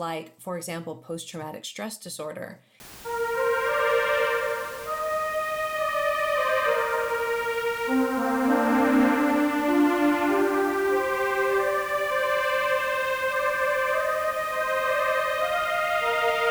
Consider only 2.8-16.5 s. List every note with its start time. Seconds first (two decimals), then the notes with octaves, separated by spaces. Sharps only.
3.04 A#4
3.34 C5
3.64 D5
4.85 D#5
5.15 D#5
5.45 D#5
5.75 D5
6.05 D5
6.35 C5
6.65 A#4
7.87 C4
8.16 A#3
8.47 D4
8.77 C4
9.08 D4
9.67 F4
10.28 G4
10.89 C5
11.49 D5
12.09 C5
13.30 D5
13.91 D#5
14.51 C5
14.81 D5
15.11 D#5
15.41 F5
15.71 D#5
16.01 A#4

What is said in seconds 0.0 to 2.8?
like, for example, post traumatic stress disorder